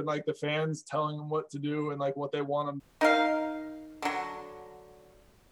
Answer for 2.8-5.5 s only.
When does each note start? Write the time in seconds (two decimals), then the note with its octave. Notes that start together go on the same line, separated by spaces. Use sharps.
3.01 D#4 A#4 F5
4.02 D3 F#3